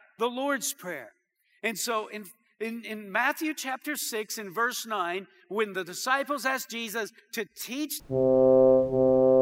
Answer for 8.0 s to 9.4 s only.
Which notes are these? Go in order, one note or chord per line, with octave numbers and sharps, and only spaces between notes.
C3
C3